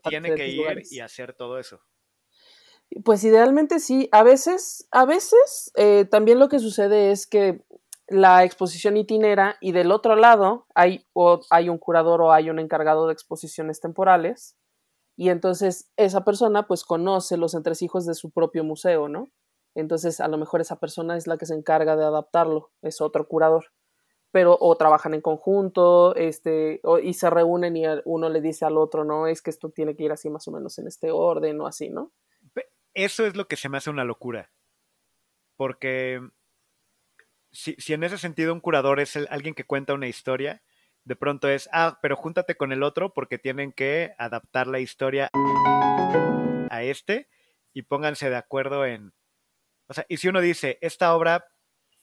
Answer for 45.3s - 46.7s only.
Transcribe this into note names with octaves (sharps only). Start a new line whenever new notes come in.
C#3 B5
B5
C#3
B5
C#3 F#5
C#3 G#5
F#3 G#5
D#3 B4
B3
B3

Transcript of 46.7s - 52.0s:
a este y pónganse de acuerdo en... O sea, y si uno dice, esta obra